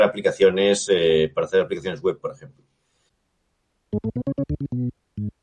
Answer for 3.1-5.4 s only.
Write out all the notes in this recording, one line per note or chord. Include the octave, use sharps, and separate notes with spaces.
G#2 G#3
A2 A3
B2 B3
C#3 C#4
C#3 C#4
D2 D3
C#3
B2
G#2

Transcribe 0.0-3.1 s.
aplicaciones, para hacer aplicaciones web, por ejemplo.